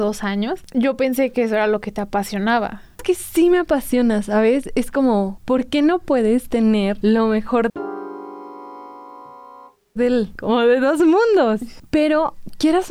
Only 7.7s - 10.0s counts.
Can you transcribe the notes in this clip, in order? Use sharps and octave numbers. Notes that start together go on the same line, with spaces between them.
B3 C#4 D4 F4 G4 G#4 C6 F6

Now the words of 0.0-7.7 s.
dos años, yo pensé que eso era lo que te apasionaba. Que sí me apasiona, ¿sabes? Es como, ¿por qué no puedes tener lo mejor